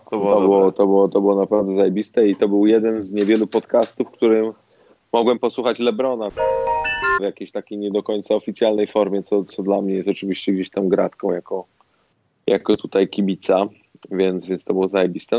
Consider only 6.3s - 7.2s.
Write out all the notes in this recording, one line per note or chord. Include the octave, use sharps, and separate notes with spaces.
A#4 C5 D#5 A#5
G5 A#5
F#6 A6 E7 F#7
G4 C6 F6 A6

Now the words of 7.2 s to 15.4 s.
w jakiejś takiej nie do końca oficjalnej formie, co, co dla mnie jest oczywiście gdzieś tam gratką jako, jako tutaj kibica, więc, więc to było zajebiste.